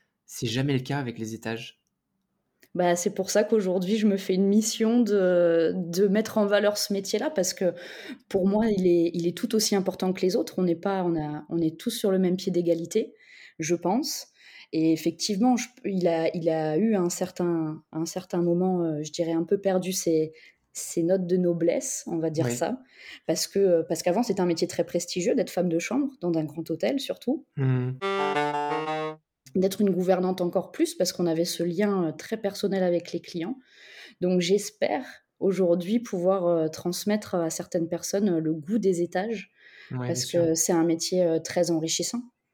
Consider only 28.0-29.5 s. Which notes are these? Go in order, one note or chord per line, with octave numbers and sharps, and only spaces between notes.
G3
D3
D3
D3
D#3
D#3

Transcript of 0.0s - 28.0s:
C'est jamais le cas avec les étages? Bah, c'est pour ça qu'aujourd'hui, je me fais une mission de, de mettre en valeur ce métier-là parce que pour moi, il est, il est tout aussi important que les autres. On n'est pas, on a, on est tous sur le même pied d'égalité, je pense. Et effectivement, il, a, il a eu un certain, un certain moment, euh, je dirais, un peu perdu ses, ses notes de noblesse, on va dire ça, parce que parce qu'avant c'était un métier très prestigieux d'être femme de chambre dans un grand hôtel surtout, mmh.